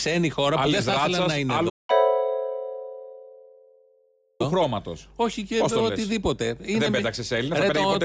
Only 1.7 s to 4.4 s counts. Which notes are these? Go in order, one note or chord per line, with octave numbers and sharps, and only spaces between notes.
A4 C5 C#5 E5 F#5 B5